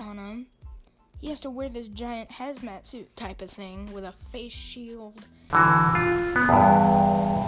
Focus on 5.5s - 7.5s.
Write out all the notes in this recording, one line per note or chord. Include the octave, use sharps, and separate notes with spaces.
D3 E3 F#4
F4
B3
E2 G2